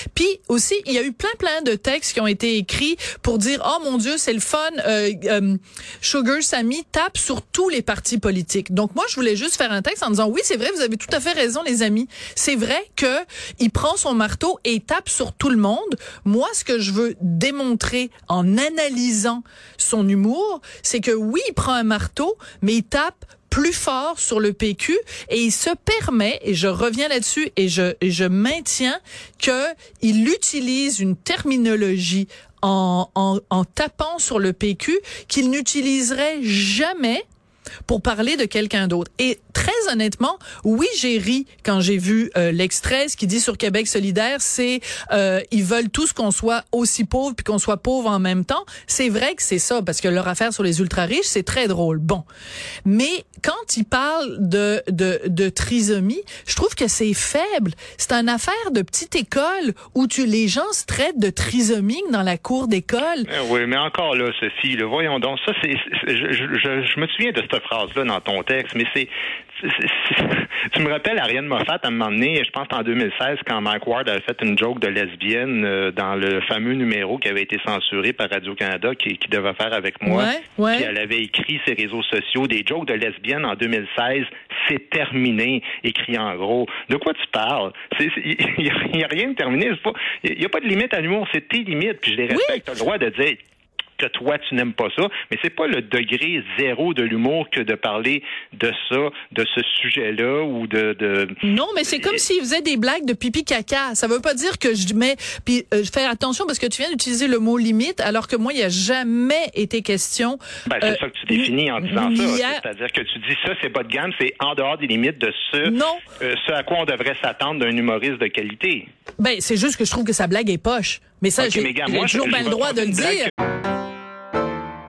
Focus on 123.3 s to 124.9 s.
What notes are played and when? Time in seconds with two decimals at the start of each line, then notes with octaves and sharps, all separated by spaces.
123.38 D#2 B2 F#3 A#3
123.64 G3 C4
124.33 D#2 E3 A4 C5 D5 E6